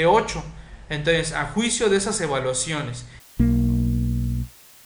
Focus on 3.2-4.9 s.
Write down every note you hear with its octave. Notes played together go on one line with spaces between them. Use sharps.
B1 A#3